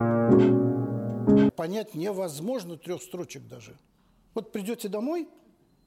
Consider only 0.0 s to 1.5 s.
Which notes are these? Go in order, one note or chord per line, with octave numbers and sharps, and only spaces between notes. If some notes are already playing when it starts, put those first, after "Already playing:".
Already playing: A#2
B2 G#3 C#4 F#4
C#3 G#3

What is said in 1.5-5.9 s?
Понять невозможно трех строчек даже. Вот придете домой,